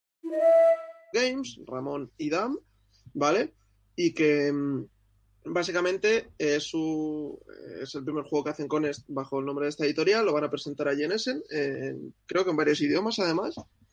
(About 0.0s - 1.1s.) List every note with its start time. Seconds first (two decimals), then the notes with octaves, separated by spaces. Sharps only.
0.24 E4
0.31 D#5
0.39 E5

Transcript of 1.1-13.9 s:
Games, Ramón y Dam, ¿vale? Y que mm, básicamente es, su, es el primer juego que hacen con bajo el nombre de esta editorial, lo van a presentar allí en Essen, en- creo que en varios idiomas además.